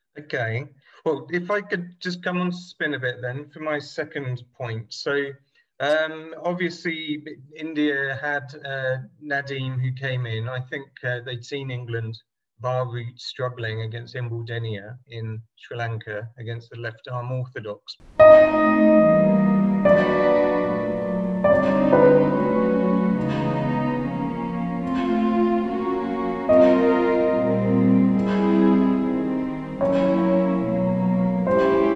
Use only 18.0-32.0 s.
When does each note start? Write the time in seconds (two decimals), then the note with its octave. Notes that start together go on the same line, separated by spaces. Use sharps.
18.19 A3 C4 D#4 D#5
19.02 E3 G3 A#3
19.85 F#3 A#3 D4 F#4 B4 D5
20.68 A#2 F#3 A3
21.44 D5
21.51 D3 G3 C4 D#4 C#5
21.93 B4
22.34 F#3 A3 C#4 F#4
23.17 C#3 E3 G#3 B3 D#4
24.00 F3 A#3 C#4
24.83 A3 C4 F4
25.66 F#3 A#3 C#4 F#4
26.49 G3 C4 F4 A#4 D#5
27.32 A#2 G3 C4
28.14 G3 C4 E4 G#4
28.98 D#3 G3 C4
29.81 F#3 A#3 C#4 E4 C#5
30.64 B2 F#3 A#3
31.46 G#3 C#4 E4 G4 C5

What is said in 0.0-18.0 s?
Okay. Well, if I could just come on spin a bit then for my second point. So, um, obviously, India had uh, Nadeem who came in. I think uh, they'd seen England Root struggling against Embuldeniya in Sri Lanka against the left arm orthodox.